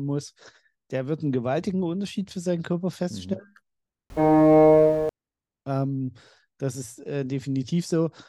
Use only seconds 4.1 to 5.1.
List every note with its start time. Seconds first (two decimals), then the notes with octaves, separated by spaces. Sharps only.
4.17 D#3